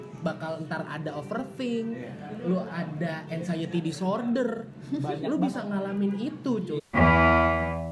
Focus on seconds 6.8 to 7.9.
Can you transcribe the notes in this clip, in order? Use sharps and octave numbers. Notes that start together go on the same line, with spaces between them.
E2 E3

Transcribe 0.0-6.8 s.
Bakal ntar ada overthink, Iya. lu ada anxiety disorder, Banyak lu bisa ngalamin itu, cuy.